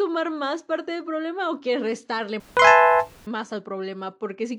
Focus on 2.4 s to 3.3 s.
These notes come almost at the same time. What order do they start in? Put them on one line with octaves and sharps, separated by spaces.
B4 C6 E5 G#5 A5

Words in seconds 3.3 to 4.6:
más al problema? Porque si